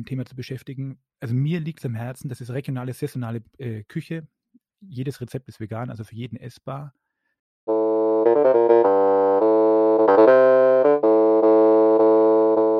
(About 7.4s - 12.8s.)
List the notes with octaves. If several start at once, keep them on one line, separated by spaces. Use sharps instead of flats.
A2
A#2
D3
C3
A#2
A#2
G2
A2
A2
G2
A2
C3
D3
A2
A2
A2
A2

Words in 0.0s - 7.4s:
Thema zu beschäftigen. Also mir liegt es am Herzen, das ist regionale, saisonale äh, Küche. Jedes Rezept ist vegan, also für jeden essbar.